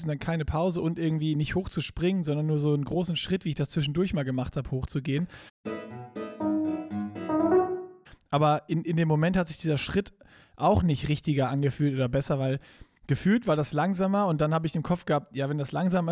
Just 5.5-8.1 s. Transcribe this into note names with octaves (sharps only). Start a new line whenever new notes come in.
A3 E4 B4 D#5
B2
A3 E4 B4 D#5
G#2 D#4
F#3 B3 E4
G#2
F#3 B3 E4
D#4
G#2 E4
F#4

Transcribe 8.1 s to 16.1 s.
Aber in, in dem Moment hat sich dieser Schritt auch nicht richtiger angefühlt oder besser, weil gefühlt war das langsamer und dann habe ich im Kopf gehabt, ja, wenn das langsamer